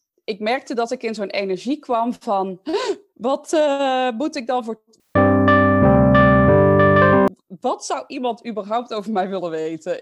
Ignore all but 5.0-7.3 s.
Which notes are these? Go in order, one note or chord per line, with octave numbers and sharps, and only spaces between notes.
G2 G3 C4 D5
D5
D2 C3 G3 C4
D5
G2 D3 G3
D5
D5
C5
G3 C4